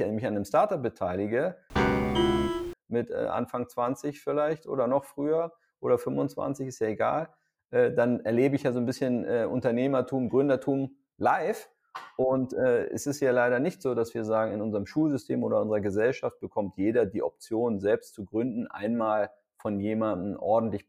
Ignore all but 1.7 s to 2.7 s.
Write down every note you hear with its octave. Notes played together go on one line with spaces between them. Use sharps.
C#2 F#2 B2 B3 F#4 G4
E4 F4 G7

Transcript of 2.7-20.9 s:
mit äh, Anfang 20 vielleicht oder noch früher oder 25, ist ja egal, äh, dann erlebe ich ja so ein bisschen äh, Unternehmertum, Gründertum live. Und äh, es ist ja leider nicht so, dass wir sagen, in unserem Schulsystem oder unserer Gesellschaft bekommt jeder die Option, selbst zu gründen, einmal von jemandem ordentlich